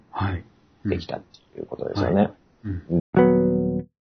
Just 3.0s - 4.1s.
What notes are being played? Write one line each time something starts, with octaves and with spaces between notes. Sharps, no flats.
D#1 F#3 B3